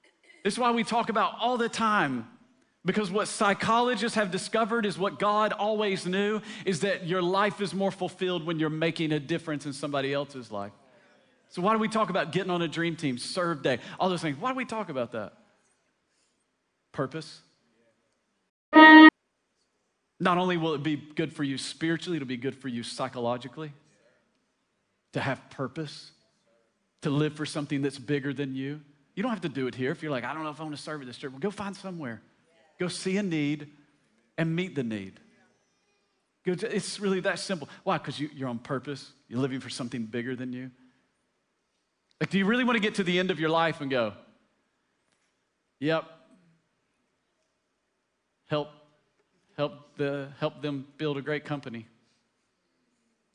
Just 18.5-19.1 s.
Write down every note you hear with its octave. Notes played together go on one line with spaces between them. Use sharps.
D#4